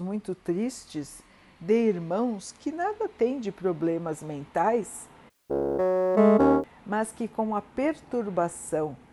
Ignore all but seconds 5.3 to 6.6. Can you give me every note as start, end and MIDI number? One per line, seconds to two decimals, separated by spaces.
5.50 5.76 37
5.78 6.12 54
6.17 6.37 56
6.17 6.37 57
6.39 6.57 39
6.39 6.57 61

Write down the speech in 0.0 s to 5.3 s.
muito tristes de irmãos que nada têm de problemas mentais,